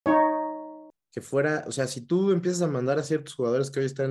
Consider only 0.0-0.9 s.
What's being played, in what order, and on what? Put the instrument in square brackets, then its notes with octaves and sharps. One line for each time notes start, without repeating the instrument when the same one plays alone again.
[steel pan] D#4 C#5